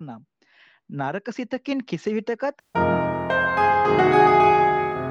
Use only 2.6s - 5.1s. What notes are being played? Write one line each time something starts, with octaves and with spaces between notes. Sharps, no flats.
F2 C3 F3 G#3 D#4 A#4
C5
G#4 G#5
C3 D#3 F#3 A#3 G#4 G#5
F#4 F#5
G#4 G#5
G#4 G#5
G#4 G#5
C3